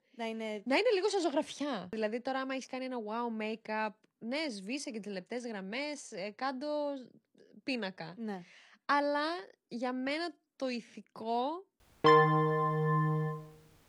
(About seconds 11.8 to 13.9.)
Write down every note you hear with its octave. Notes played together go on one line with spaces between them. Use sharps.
D#3 C6 A6